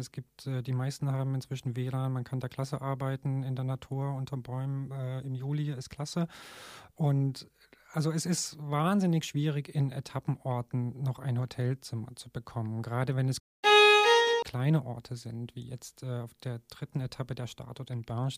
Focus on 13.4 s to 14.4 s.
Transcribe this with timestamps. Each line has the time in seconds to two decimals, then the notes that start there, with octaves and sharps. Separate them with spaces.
13.64 G#4
14.06 A#4